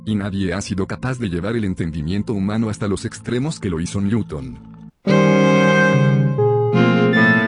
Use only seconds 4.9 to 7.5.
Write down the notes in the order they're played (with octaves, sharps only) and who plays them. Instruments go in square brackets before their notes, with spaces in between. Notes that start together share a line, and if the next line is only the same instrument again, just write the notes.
[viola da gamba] F#2 C#4 C5 [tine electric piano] D#3 G3
[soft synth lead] G6
C#3
[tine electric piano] A#2 [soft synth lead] G#4
[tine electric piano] B2 F3 A3 [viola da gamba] A#3 C4 F4
[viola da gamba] A2 A#3 [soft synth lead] A6